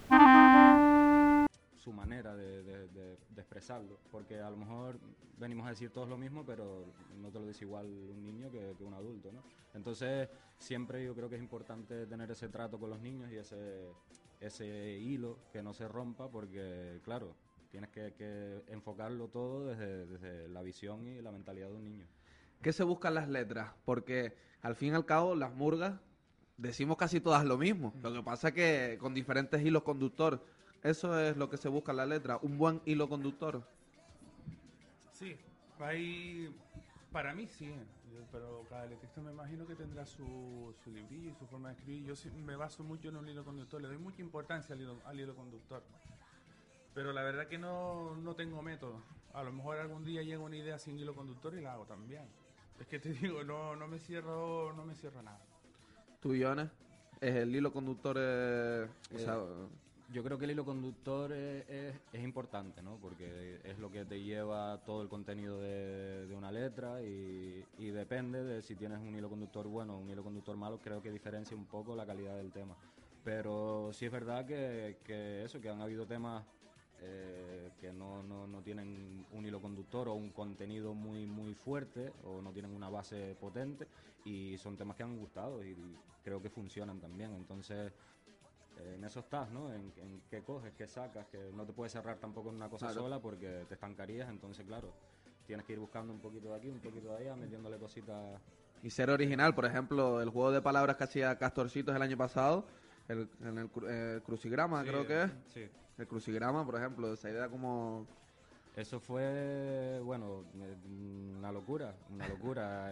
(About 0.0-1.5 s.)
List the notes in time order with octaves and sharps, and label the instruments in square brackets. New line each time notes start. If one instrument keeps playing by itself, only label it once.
[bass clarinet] C4 [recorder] D#4
[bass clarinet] D4
C4
[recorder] D#4
D4